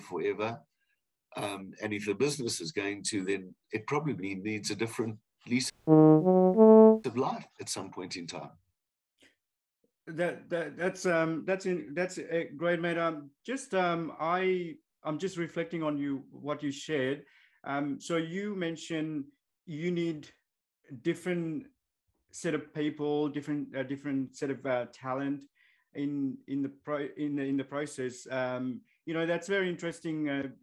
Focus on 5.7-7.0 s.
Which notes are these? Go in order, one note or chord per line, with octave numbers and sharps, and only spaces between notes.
D#3
F#3
A3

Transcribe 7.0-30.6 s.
of life at some point in time. That, that that's um that's in that's a great mate. Um, just um I I'm just reflecting on you what you shared. Um, so you mentioned you need different set of people, different uh, different set of uh, talent in in the pro in the, in the process. Um, you know that's very interesting. Uh,